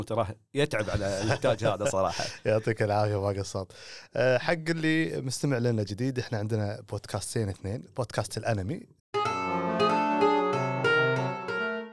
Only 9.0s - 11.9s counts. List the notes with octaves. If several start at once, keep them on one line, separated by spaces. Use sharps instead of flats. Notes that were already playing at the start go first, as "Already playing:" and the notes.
G#4
F#2 A4
F3
A3
G#4
D4 A4
F#3
G#4
F#3
C3 A4
D#3
A#4
C3
F#3 A4
F#3
A#4
A3